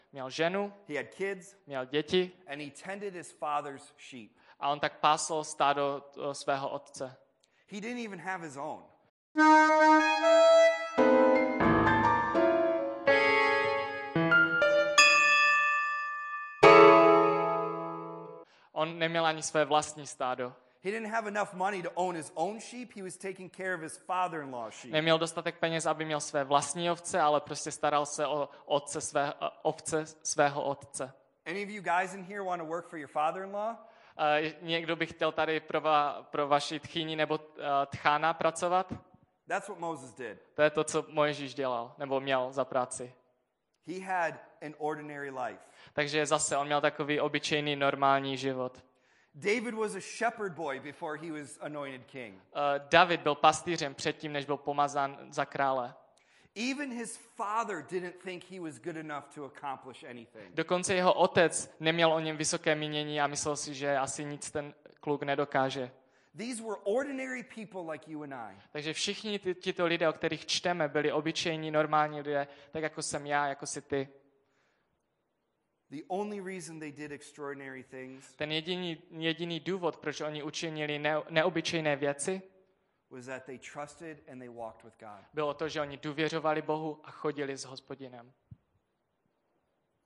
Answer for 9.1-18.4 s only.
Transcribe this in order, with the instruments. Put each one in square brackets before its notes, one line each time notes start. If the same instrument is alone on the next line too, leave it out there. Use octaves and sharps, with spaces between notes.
[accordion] D#4
D#4
G#5
E5
[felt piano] B3 C4 D#4 A4 B4 C5
C7
A1 D#2 E3 A3
A5 C6 G6 A6
A#5 D6
C#4 E4 F4 C#5
[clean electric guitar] C#4 [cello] G#4 A4 [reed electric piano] C#5 G#5
[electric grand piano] E3
F6
D5
[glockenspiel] D6 A6 D#7 E7
[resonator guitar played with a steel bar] E3 E4 G#4 A4 C#5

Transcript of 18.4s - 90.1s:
On neměl ani své vlastní stádo. He didn't have enough money to own his own sheep. He was taking care of his father in law's sheep. Neměl dostatek peněz, aby měl své vlastní ovce, ale prostě staral se o otce své, ovce svého otce. Any of you guys in here want to work for your father in law? Eh, Někdo by chtěl tady pro, va, pro vaši tchýni nebo eh, tchána pracovat? That's what Moses did. To je to, co Mojžíš dělal, nebo měl za práci. He had an ordinary life. Takže zase on měl takový obyčejný normální život. David was a shepherd boy before he was anointed king. Uh, David byl pastýřem předtím, než byl pomazán za krále. Even his father didn't think he was good enough to accomplish anything. Dokonce jeho otec neměl o něm vysoké mínění a myslel si, že asi nic ten kluk nedokáže. These were ordinary people like you and I. Takže všichni ty, tito lidé, o kterých čteme, byli obyčejní, normální lidé, tak jako jsem já, jako si ty. The only reason they did extraordinary things Ten jediný, jediný důvod, proč oni učinili ne, neobyčejné věci, was that they trusted and they walked with God. bylo to, že oni důvěřovali Bohu a chodili s hospodinem.